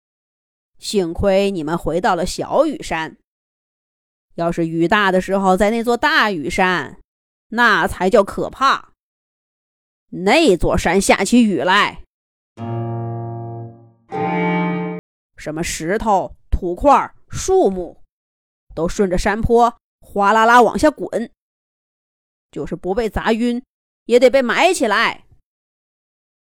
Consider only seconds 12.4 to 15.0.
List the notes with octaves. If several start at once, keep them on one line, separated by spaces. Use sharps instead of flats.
F#2 A#2
D3 F3 D#4 G4 A4 G5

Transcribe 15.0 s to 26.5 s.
什么石头、土块、树木，都顺着山坡哗啦啦往下滚，就是不被砸晕，也得被埋起来。